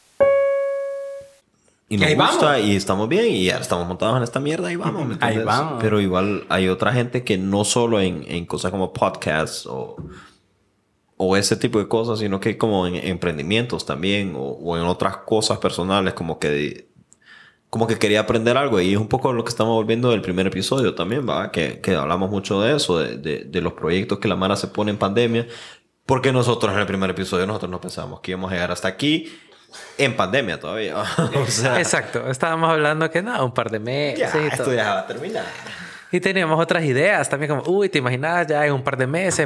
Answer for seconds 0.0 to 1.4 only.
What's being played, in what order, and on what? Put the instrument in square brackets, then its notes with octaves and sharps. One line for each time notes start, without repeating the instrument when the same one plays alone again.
[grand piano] C#5